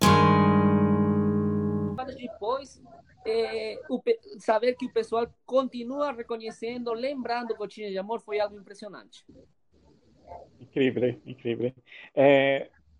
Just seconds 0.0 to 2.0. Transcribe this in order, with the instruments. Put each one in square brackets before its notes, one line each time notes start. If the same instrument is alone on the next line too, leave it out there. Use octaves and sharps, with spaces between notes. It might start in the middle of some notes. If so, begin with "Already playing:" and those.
[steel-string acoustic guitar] G2 D#3 G#3 G#5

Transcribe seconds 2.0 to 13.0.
anos depois, é, o, saber que o pessoal continua reconhecendo, lembrando Gotinha de Amor, foi algo impressionante. Incrível, incrível. É,